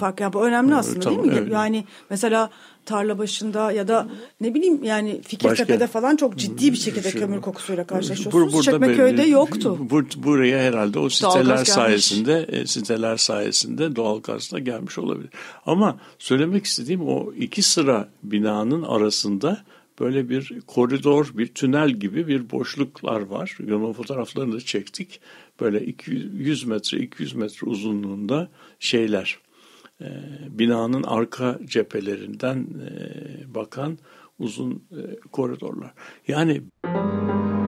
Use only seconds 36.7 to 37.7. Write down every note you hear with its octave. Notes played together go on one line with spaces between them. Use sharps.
F3
G2 D#3 G3 G#3 B3
G3